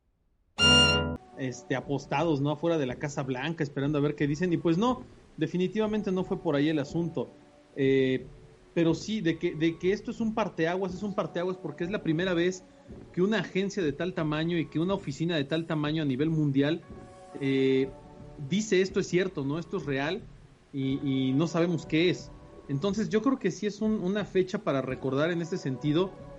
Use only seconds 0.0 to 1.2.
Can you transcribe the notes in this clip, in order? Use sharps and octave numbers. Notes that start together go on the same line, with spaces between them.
E2 D3 G#3 B3 F6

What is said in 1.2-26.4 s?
este, apostados, ¿no? Afuera de la Casa Blanca esperando a ver qué dicen y pues no, definitivamente no fue por ahí el asunto. Eh, pero sí, de que, de que esto es un parteaguas, es un parteaguas porque es la primera vez que una agencia de tal tamaño y que una oficina de tal tamaño a nivel mundial eh, dice esto es cierto, ¿no? Esto es real y, no sabemos qué es. Entonces yo creo que sí es un- una fecha para recordar en este sentido,